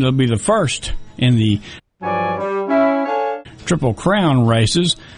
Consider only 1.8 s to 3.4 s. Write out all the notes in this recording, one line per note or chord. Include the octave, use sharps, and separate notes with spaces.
G2 F3 F#3 C#5 D5 G#5
G3
C#4 E4
D4 A4 C#5 F5 G#5